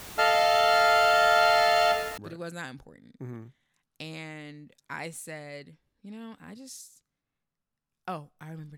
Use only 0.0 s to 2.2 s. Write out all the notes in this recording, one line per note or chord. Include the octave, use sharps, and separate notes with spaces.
A4 D#5 F5 A5 F6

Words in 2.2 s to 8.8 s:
but it was not important. hmm And I said, you know, I just, oh, I remember